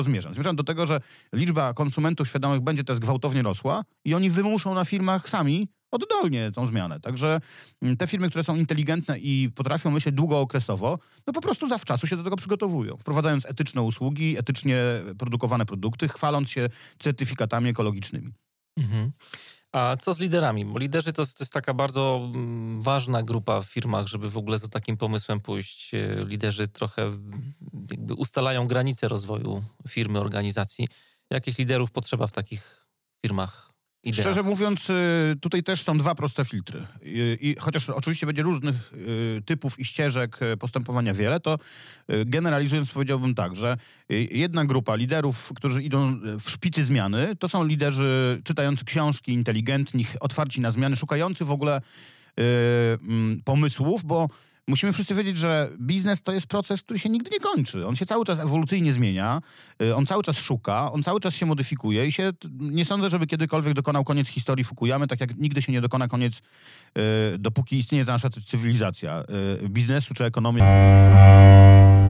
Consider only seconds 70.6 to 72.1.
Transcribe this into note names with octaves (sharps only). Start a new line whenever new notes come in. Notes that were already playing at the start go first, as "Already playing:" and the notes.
Already playing: G2
G2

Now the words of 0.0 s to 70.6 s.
zmierzam? Zmierzam do tego, że liczba konsumentów świadomych będzie teraz gwałtownie rosła i oni wymuszą na firmach sami oddolnie tą zmianę. Także mm, te firmy, które są inteligentne i potrafią myśleć długookresowo, no po prostu zawczasu się do tego przygotowują. Wprowadzając etyczne usługi, etycznie produkowane produkty, chwaląc się certyfikatami ekologicznymi. Mhm. A co z liderami? Bo liderzy to, to, jest taka bardzo mm, ważna grupa w firmach, żeby w ogóle za takim pomysłem pójść. E, liderzy trochę jakby ustalają granice rozwoju firmy, organizacji. Jakich liderów potrzeba w takich firmach? Idea. Szczerze mówiąc, y, tutaj też są dwa proste filtry. I, I, chociaż oczywiście będzie różnych y, typów i ścieżek y, postępowania wiele, to generalizując powiedziałbym tak, że jedna grupa liderów, którzy idą w szpicy zmiany, to są liderzy czytający książki, inteligentni, otwarci na zmiany, szukający w ogóle mm, pomysłów, bo musimy wszyscy wiedzieć, że biznes to jest proces, który się nigdy nie kończy. On się cały czas ewolucyjnie zmienia, y, on cały czas szuka, on cały czas się modyfikuje i się nie sądzę, żeby kiedykolwiek dokonał koniec historii Fukuyamy, tak jak nigdy się nie dokona koniec, y, dopóki istnieje ta nasza cywilizacja y, biznesu czy ekonomii